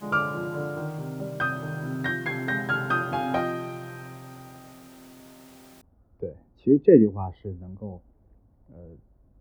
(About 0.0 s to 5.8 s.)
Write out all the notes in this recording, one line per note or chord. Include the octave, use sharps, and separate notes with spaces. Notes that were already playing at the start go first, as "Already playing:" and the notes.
Already playing: D3 F3 G#3
D3 D6 F6
F3
D3
D#3
C3
G3
C3 D#6 G6
D#3
C3
F3 G6 A#6
C3 G#6 C7
G#3 G6 A#6
C3 F6 G#6
F3 D#6 G6
C3 F5 G#5
F3 D#5 G5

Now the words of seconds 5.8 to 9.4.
对，其实这句话是能够呃。